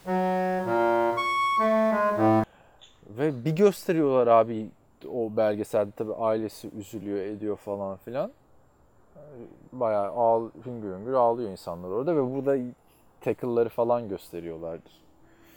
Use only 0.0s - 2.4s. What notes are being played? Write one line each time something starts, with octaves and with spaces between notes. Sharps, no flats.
F#3
A#2
C#6
A3
G#3
A2